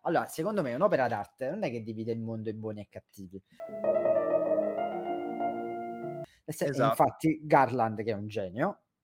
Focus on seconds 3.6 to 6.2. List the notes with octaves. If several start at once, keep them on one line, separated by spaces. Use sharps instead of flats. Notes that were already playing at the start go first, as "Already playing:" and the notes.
Already playing: E5
G#3
A#2 D#5
F3 E5
D#5
D#4 D5
D#4 D#5
G#3 D#5
G#3 E5
F3 F5
F3 F#5
D4 F5
A#3
A#2 F5
A#2
A#3
F3
D3 E5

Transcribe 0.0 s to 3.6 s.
Allora, secondo me, un'opera d'arte non è che divide il mondo in buoni e cattivi.